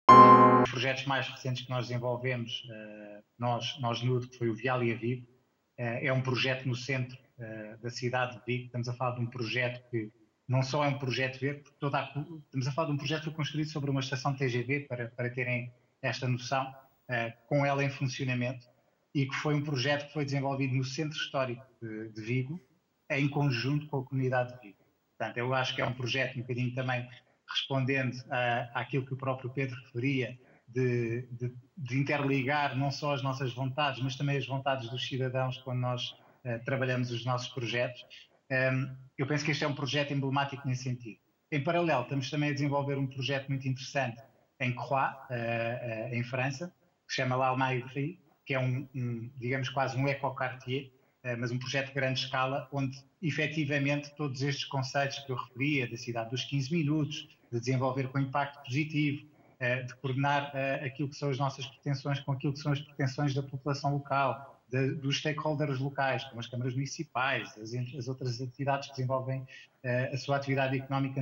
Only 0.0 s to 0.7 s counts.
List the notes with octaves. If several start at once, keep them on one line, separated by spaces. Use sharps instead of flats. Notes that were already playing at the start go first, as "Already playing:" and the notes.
B2 G#3 C4 C6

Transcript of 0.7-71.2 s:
projetos mais recentes que nós desenvolvemos, uh, nós, nós NUD, que foi o Vial e a Vigo. Uh, é um projeto no centro da cidade de Vigo. Estamos a falar de um projeto que não só é um projeto verde, toda a, estamos a falar de um projeto construído sobre uma estação TGV, para, para terem esta noção, com ela em funcionamento e que foi um projeto que foi desenvolvido no Centro Histórico de, de Vigo, em conjunto com a comunidade de Vigo. Portanto, eu acho que é um projeto um bocadinho também respondendo à, àquilo que o próprio Pedro referia, de, de, de, interligar não só as nossas vontades, mas também as vontades dos cidadãos quando nós uh, trabalhamos os nossos projetos. Um, ehm, eu penso que este é um projeto emblemático nesse sentido. Em paralelo, estamos também a desenvolver um projeto muito interessante em Croix, uh, uh, em França, que se chama L'Almaillerie, que é um, um digamos, quase um ecocartier, uh, mas um projeto de grande escala, onde efetivamente todos estes conceitos que eu referia, da cidade dos 15 minutos, de desenvolver com impacto positivo, de coordenar aquilo que são as nossas pretensões com aquilo que são as pretensões da população local, de, dos stakeholders locais, como as câmaras municipais, as, as outras entidades que desenvolvem a sua atividade económica